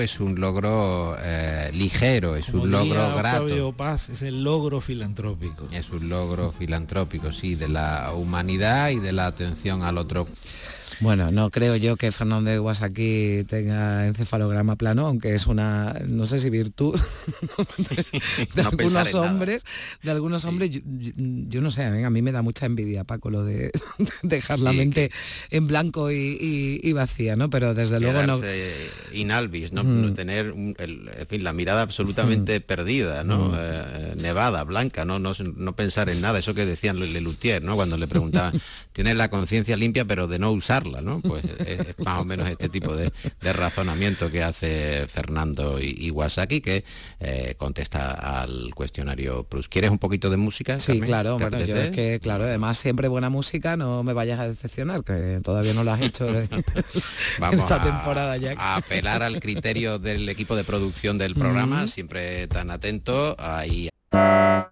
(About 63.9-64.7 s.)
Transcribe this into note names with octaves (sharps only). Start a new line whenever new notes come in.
G2 F#3 E5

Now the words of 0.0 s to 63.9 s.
es un logro eh, ligero, es un logro grato. Paz, es el logro filantrópico. Es un logro filantrópico, sí, de la humanidad y de la atención al otro. Bueno, no creo yo que Fernando de aquí tenga encefalograma plano, aunque es una, no sé si virtud de, algunos hombres, de algunos hombres, yo, no sé, a mí, me da mucha envidia, Paco, lo de dejar la mente en blanco y, vacía, ¿no? Pero desde luego no... Inalvis, ¿no? Mm. Tener, en fin, la mirada absolutamente mm. perdida, ¿no? Mm. Eh, nevada, blanca, ¿no? ¿no? No pensar en nada, eso que decían Lelutier, ¿no? Cuando le preguntaban, tienes la conciencia limpia pero de no pues es, más o menos este tipo de, razonamiento que hace Fernando Iwasaki, que eh, contesta al cuestionario Prus. ¿Quieres un poquito de música? Sí, claro, bueno, yo es que, claro, además siempre buena música, no me vayas a decepcionar, que todavía no lo has hecho Vamos esta temporada ya. A apelar al criterio del equipo de producción del programa, siempre tan atento. Ahí